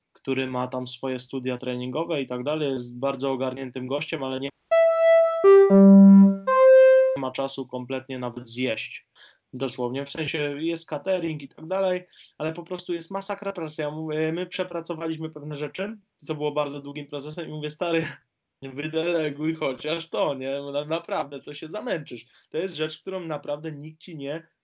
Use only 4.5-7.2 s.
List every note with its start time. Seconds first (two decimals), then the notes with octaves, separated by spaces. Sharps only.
4.71 E5
5.44 G4
5.70 G3
6.47 C5